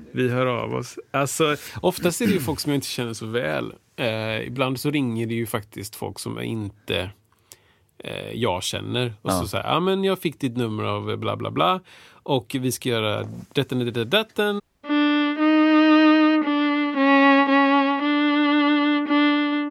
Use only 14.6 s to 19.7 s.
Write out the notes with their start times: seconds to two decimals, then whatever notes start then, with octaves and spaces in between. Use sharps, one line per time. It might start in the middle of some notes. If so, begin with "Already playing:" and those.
14.86 D4
15.39 D#4
16.44 D4
16.97 C#4
17.50 C#4
18.02 D4
19.08 D4